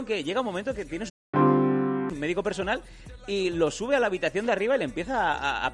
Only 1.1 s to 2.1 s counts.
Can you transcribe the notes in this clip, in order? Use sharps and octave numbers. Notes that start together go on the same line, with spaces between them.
D3 G3 C4 F4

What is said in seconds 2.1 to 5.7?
un médico personal y lo sube a la habitación de arriba y le empieza a, a